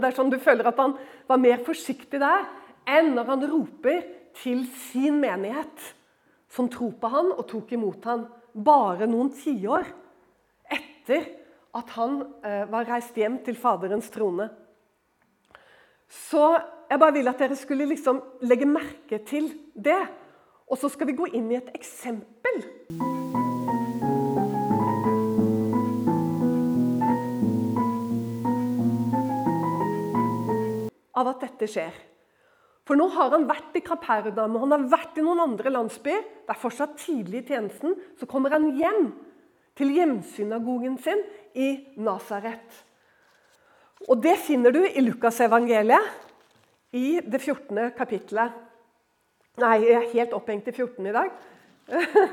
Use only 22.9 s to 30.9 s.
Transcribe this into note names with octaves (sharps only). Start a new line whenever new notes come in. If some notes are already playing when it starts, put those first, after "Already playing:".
Already playing: E3
C4 B5
B2 B5
A#3 A#5
C#3 G#5
G#3 G5
G#5
A2 A5
B5
A#5
A3 B5
A2
B3 B5
E3 A5
B3
B2
A5
B3 A#5
A2
A#3 B5
A#2
B3 A#5
A#2
C4 A5
G#5
E3 A#5
B5
B5
G#3 A#5
A#2 B5
A3 A#5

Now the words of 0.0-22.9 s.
Det er sånn Du føler at han var mer forsiktig der enn når han roper til sin menighet, som tro på han og tok imot han bare noen tiår etter at han eh, var reist hjem til Faderens trone. Så jeg bare vil at dere skulle liksom legge merke til det. Og så skal vi gå inn i et eksempel